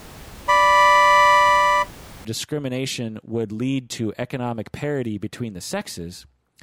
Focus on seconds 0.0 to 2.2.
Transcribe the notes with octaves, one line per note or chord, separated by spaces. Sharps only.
D5 B5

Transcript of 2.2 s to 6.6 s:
discrimination would lead to economic parity between the sexes,